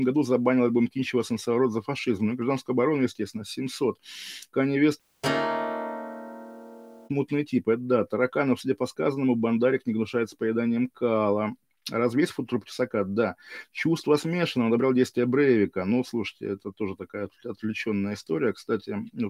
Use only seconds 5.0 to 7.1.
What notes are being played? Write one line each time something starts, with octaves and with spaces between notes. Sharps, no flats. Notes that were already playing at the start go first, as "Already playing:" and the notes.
A3 A#3 C#4 D#4 F4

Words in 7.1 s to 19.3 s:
мутный тип. Это да. Тараканов, судя по сказанному, Бандарик не гнушается поеданием кала. Развесь труп тесака, да. Чувство смешано, он одобрял действия Брейвика. Ну, слушайте, это тоже такая отвлеченная история. Кстати, у